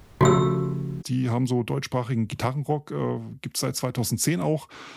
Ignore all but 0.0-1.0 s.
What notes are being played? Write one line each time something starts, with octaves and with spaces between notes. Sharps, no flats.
C#3 F3 A3 F#4 G4 E6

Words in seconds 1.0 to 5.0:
Die haben so deutschsprachigen Gitarrenrock, äh, gibt seit 2010 auch